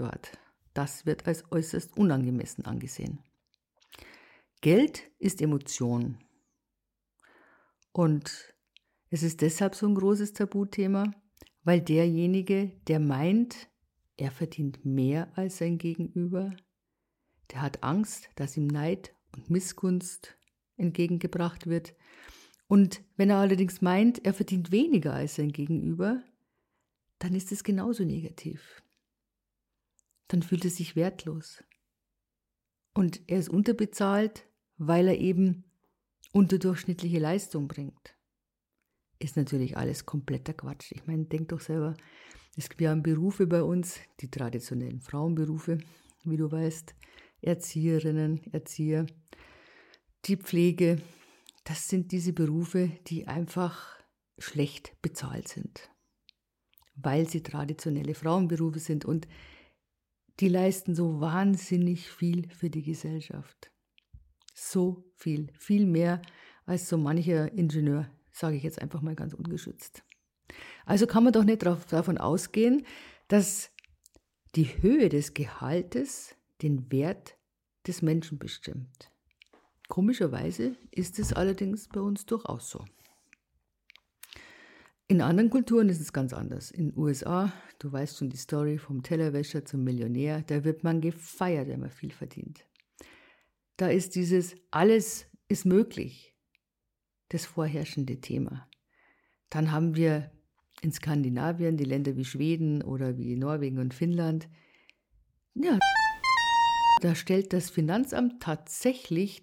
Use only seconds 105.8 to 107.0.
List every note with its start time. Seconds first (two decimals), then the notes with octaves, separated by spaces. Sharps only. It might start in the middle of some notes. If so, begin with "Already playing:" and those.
105.81 G5
105.95 A5
106.24 C6
106.37 A#5